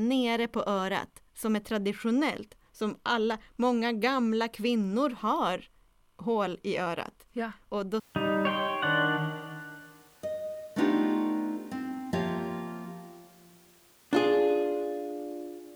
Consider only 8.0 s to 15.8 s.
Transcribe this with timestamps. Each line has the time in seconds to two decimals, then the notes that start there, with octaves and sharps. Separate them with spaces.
8.16 G3 D#4
8.45 C#5 G5 C6
8.82 D#3 D4 D5 F#5
10.23 D#5
10.76 A3 B3 D4 D#4 F4 G4
11.71 C4
12.13 F3 A#3 F4 G4 C#5 E5
14.13 D4 F4 G#4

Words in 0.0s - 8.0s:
nere på örat, som är traditionellt, som alla, många gamla kvinnor har hål i örat. ja, Och då